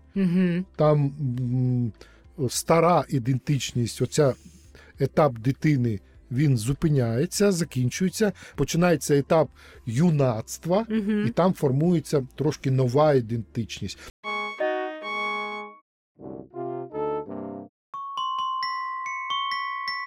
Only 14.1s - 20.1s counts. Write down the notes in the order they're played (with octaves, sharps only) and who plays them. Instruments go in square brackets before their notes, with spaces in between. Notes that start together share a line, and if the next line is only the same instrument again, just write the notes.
[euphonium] G#3 [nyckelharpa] C#6
[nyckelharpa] D#4 [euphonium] F#4 [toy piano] D#5
[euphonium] G#3 [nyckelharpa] C#6
[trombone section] C2 F#2 A2 D3
C3 F4
D2 D#4 A4
G2 C3 A#3
[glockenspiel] C#6
C6
C6
B6
C#7
C#6
B6
B6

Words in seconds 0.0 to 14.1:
Угу. Там стара ідентичність, оця етап дитини. Він зупиняється, закінчується, починається етап юнацтва, Угу. і там формується трошки нова ідентичність.